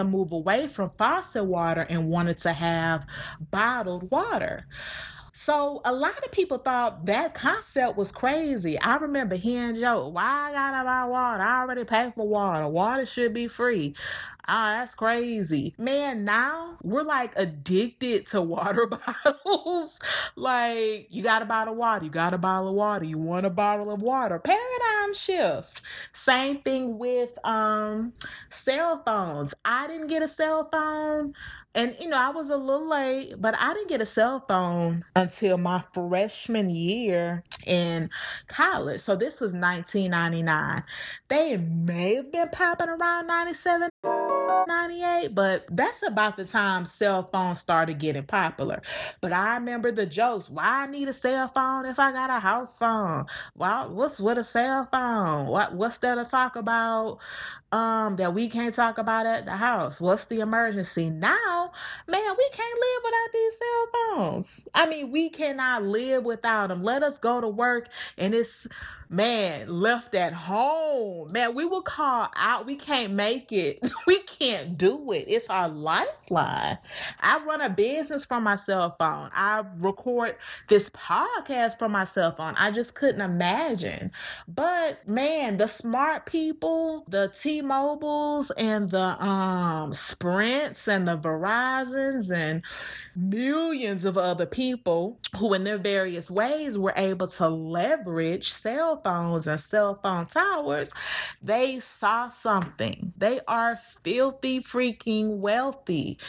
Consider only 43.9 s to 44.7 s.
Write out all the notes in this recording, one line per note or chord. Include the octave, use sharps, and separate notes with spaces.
G3 A#3 E4
C#5
F#5